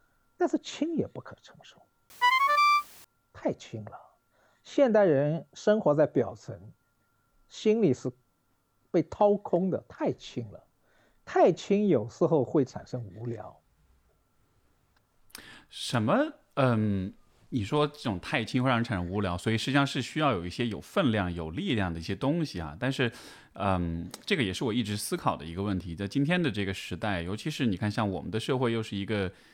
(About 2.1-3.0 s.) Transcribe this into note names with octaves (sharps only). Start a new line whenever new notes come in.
B5
C6
C#6
D5
D6